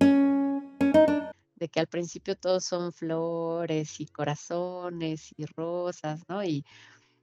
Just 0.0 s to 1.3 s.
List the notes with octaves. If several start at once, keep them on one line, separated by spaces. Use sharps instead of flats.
C#4
C#4
D#4
D4